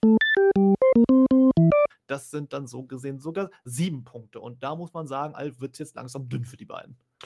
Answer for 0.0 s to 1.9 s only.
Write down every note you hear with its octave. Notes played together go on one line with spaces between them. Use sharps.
A3
A6
G4
G3
C5
A#3
C4
C4
E3
D5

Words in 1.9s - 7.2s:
Das sind dann so gesehen sogar 7 Punkte. Und da muss man sagen, al wird's jetzt langsam dünn für die beiden.